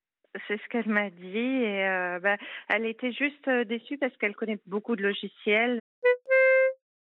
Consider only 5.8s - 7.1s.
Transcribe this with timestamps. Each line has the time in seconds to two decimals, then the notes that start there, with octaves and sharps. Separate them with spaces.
6.04 B4
6.30 C5